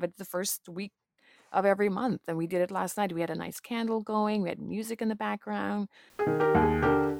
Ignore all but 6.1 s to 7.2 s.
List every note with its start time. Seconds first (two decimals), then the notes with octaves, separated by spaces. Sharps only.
6.19 G#4
6.27 D#3
6.40 G4 A#4
6.55 D#2
6.62 G#4
6.82 D3 G4 A#4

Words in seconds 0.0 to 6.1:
it the first week of every month and we did it last night we had a nice candle going we had music in the background